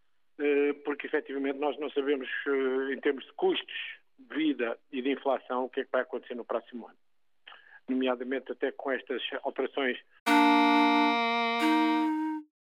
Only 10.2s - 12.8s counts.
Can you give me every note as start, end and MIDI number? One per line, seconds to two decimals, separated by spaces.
10.27 12.06 58
10.27 11.10 62
11.60 12.37 63